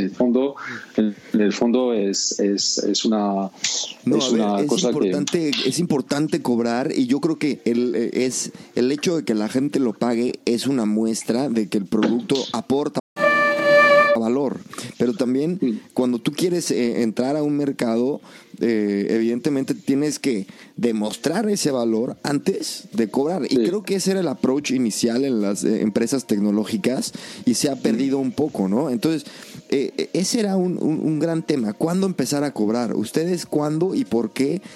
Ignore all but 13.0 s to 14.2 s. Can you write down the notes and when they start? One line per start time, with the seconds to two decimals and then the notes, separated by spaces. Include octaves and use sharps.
13.19 D5
13.62 D5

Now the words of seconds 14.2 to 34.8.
valor. Pero también cuando tú quieres eh, entrar a un mercado, eh, evidentemente tienes que demostrar ese valor antes de cobrar. Y creo que ese era el approach inicial en las eh, empresas tecnológicas y se ha perdido un poco, ¿no? Entonces, eh, ese era un, un, gran tema. ¿Cuándo empezar a cobrar? ¿Ustedes cuándo y por qué